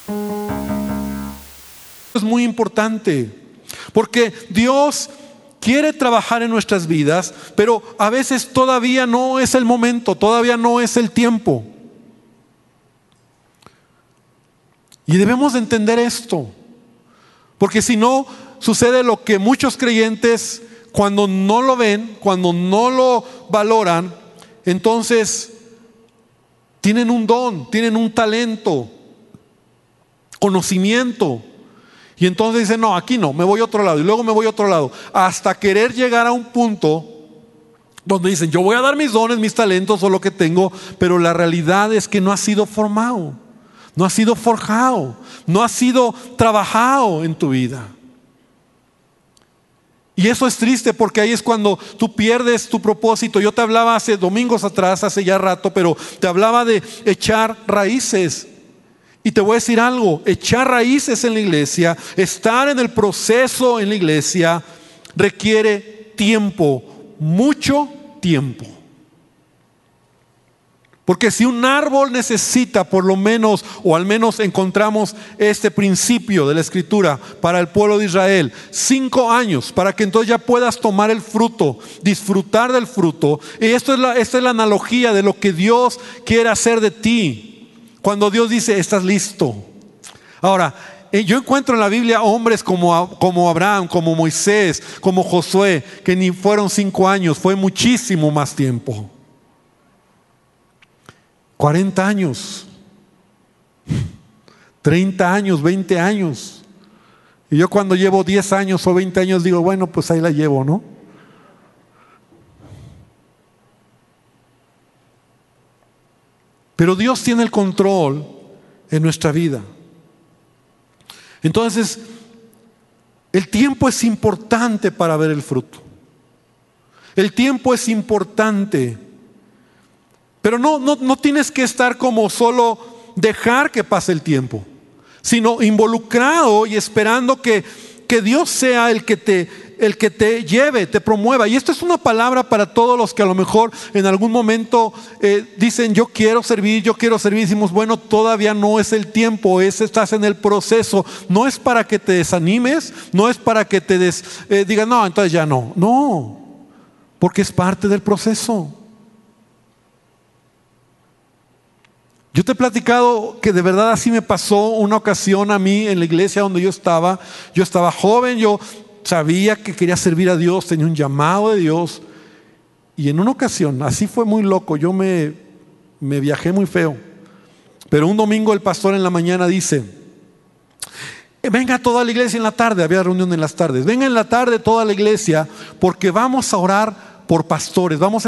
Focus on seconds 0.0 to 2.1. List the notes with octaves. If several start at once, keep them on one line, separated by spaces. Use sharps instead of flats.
G#3
G#3
C#2
C#2
C#2